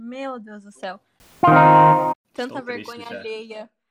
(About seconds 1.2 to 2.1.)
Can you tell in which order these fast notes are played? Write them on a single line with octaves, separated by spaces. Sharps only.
F4 D#3 C4 D#4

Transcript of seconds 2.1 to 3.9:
Tanta Estou vergonha alheia,